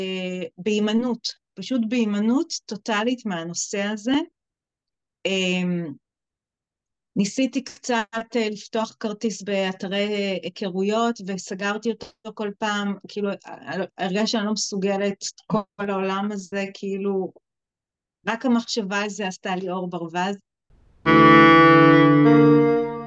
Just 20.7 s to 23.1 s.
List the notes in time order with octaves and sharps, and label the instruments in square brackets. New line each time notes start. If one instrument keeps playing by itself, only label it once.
[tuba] D2 [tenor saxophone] E3
[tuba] D3
[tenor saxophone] A#3